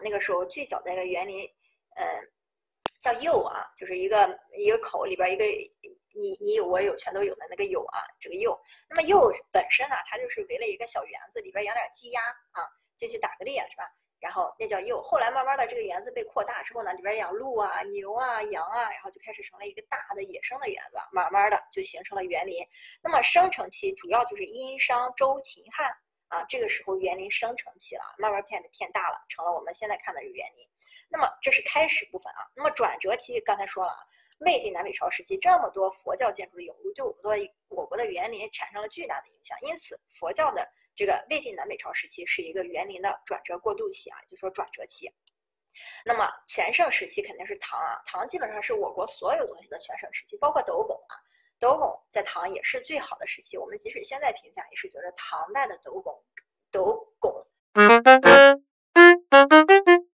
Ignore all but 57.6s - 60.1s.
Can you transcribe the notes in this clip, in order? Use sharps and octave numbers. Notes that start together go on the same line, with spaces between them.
G#3
A#3
C4
F3 A#3 C#4
F4
C#4
D#4
G4
F4